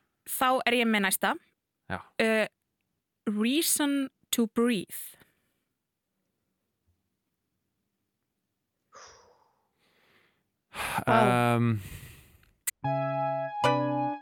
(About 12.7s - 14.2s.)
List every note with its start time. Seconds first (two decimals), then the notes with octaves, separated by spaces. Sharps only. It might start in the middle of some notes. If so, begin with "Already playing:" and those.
12.84 C#3 E5 G#5
13.64 C3 D4 B4 D5 B5